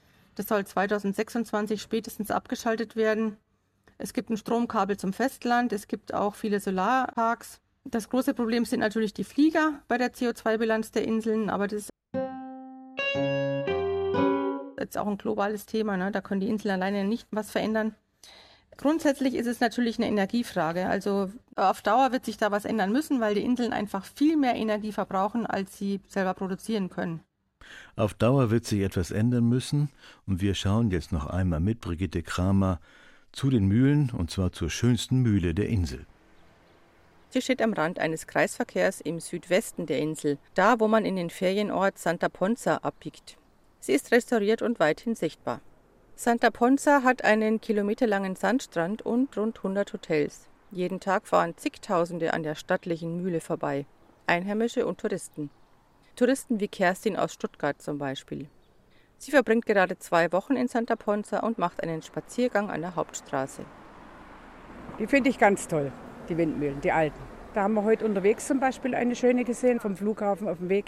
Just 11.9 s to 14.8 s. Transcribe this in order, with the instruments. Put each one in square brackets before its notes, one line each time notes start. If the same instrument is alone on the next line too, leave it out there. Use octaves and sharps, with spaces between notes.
[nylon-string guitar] C4
[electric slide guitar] C#5
[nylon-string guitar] C#3
[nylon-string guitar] F2 [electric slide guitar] G4
[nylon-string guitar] C#4 G#4 B4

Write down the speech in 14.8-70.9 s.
jetzt auch ein globales Thema. Ne? Da können die Inseln alleine nicht was verändern. Grundsätzlich ist es natürlich eine Energiefrage. Also auf Dauer wird sich da was ändern müssen, weil die Inseln einfach viel mehr Energie verbrauchen, als sie selber produzieren können. Auf Dauer wird sich etwas ändern müssen und wir schauen jetzt noch einmal mit Brigitte Kramer zu den Mühlen und zwar zur schönsten Mühle der Insel. Sie steht am Rand eines Kreisverkehrs im Südwesten der Insel, da wo man in den Ferienort Santa Ponza abbiegt. Sie ist restauriert und weithin sichtbar. Santa Ponza hat einen kilometerlangen Sandstrand und rund 100 Hotels. Jeden Tag fahren zigtausende an der stattlichen Mühle vorbei. Einheimische und Touristen. Touristen wie Kerstin aus Stuttgart zum Beispiel. Sie verbringt gerade zwei Wochen in Santa Ponza und macht einen Spaziergang an der Hauptstraße. Die finde ich ganz toll die Windmühlen, die alten. Da haben wir heute unterwegs zum Beispiel eine schöne gesehen, vom Flughafen auf dem Weg